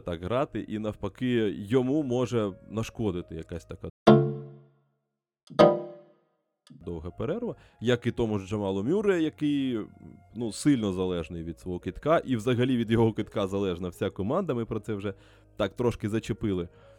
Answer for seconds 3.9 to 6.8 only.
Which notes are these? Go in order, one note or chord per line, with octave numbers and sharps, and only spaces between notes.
C#2 A3 F4
D#3 F3 G3 B3